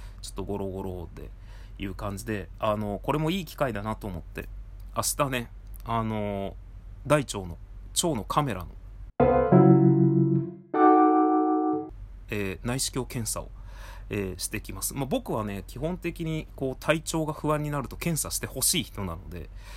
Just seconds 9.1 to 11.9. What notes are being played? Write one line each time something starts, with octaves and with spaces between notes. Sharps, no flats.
C2 B3 A4 B4 C5 F5
C#3 F#3 E4 F4
D#4 F#4 A4 F#5 G5 D6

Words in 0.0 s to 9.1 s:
ちょっとゴロゴロで。いう感じで、あの、これもいい機会だなと思って、明日ね、あの、大腸の、腸のカメラの